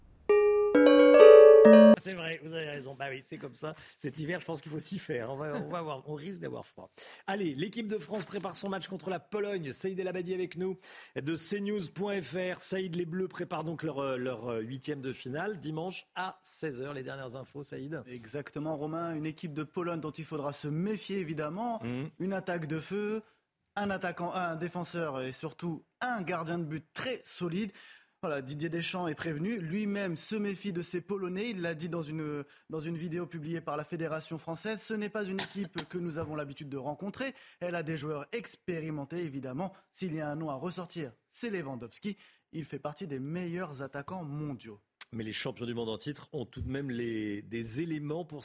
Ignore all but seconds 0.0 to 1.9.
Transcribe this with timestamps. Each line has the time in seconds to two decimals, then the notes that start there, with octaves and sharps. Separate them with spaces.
0.29 G#4
0.75 D4 B4
0.86 C#5
0.99 B4
1.14 D5
1.19 G#4 A4 C#5
1.65 A3 D5
1.73 C#5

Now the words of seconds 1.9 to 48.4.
C'est vrai, vous avez raison. Bah oui, c'est comme ça. Cet hiver, je pense qu'il faut s'y faire. On va, on va voir, on risque d'avoir froid. Allez, l'équipe de France prépare son match contre la Pologne. Saïd El Abadi avec nous de cnews.fr. Saïd, les Bleus préparent donc leur, leur huitième de finale dimanche à 16h. Les dernières infos, Saïd. Exactement, Romain. Une équipe de Pologne dont il faudra se méfier évidemment. Mmh. Une attaque de feu, un attaquant, un défenseur et surtout un gardien de but très solide. Didier Deschamps est prévenu. Lui-même se méfie de ces Polonais. Il l'a dit dans une, dans une vidéo publiée par la Fédération française. Ce n'est pas une équipe que nous avons l'habitude de rencontrer. Elle a des joueurs expérimentés, évidemment. S'il y a un nom à ressortir, c'est Lewandowski. Il fait partie des meilleurs attaquants mondiaux. Mais les champions du monde en titre ont tout de même les, des éléments pour